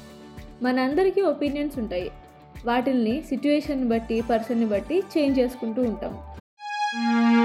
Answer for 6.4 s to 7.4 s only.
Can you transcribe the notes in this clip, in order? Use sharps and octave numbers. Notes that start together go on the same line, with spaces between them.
G#5
A#3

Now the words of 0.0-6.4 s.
మనందరికీ ఒపీనియన్స్ ఉంటాయి. వాటిల్ని సిట్యుయేషన్ బట్టి పర్సన్ని బట్టి చేంజ్ చేసుకుంటూ ఉంటాం